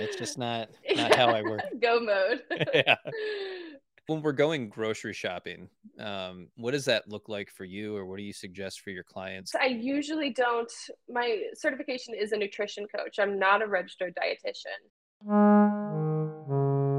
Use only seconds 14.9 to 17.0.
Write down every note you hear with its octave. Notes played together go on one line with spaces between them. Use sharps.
G#3
D#3
C#3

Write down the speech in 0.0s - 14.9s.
It's just not not how i work. Go mode. Yeah when we're going grocery shopping um, what does that look like for you or what do you suggest for your clients? I usually don't my certification is a nutrition coach. I'm not a registered dietitian.